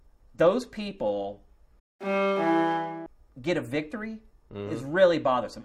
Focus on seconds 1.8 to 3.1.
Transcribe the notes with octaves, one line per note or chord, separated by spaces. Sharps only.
G3
E3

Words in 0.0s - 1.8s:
those people